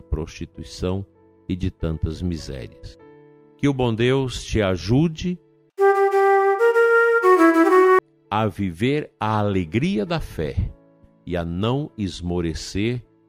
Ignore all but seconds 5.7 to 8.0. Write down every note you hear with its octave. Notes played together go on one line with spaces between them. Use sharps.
G4
G4
G4
A#4
A#4
F#4
E4
E4
G4
F#4